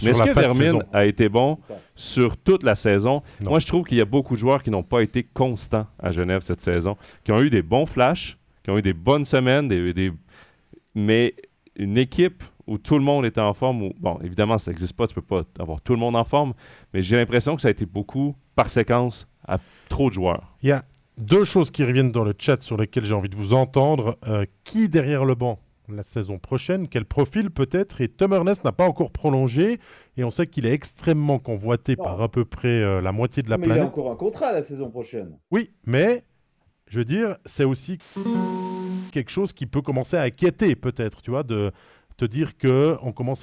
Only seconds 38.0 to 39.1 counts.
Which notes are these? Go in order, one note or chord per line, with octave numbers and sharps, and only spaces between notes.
G3
A#3
F#3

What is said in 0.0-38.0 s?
Mais est-ce que Vermin a été bon sur toute la saison? Moi, je trouve qu'il y a beaucoup de joueurs qui n'ont pas été constants à Genève cette saison, qui ont eu des bons flashs, qui ont eu des bonnes semaines, des, mais une équipe où tout le monde était en forme, bon, évidemment, ça n'existe pas, tu peux pas avoir tout le monde en forme, mais j'ai l'impression que ça a été beaucoup par séquence à trop de joueurs. Deux choses qui reviennent dans le chat sur lesquelles j'ai envie de vous entendre. Euh, qui derrière le banc la saison prochaine? Quel profil peut-être? Et Tom Ernest n'a pas encore prolongé et on sait qu'il est extrêmement convoité par à peu près euh, la moitié de la mais planète. Il a encore un contrat la saison prochaine. Oui, mais je veux dire, c'est aussi